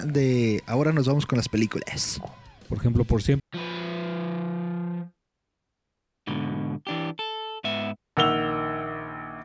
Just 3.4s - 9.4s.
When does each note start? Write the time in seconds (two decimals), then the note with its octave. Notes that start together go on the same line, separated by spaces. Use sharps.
3.54 F3 B4
6.27 G#2 B2 D3
6.87 E3 D4 G4
7.19 A4
7.64 G#2 B3 E5
8.17 A#1 D#3 F#5 E6 F7 G7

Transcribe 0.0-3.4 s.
de ahora nos vamos con las películas. por ejemplo, por 100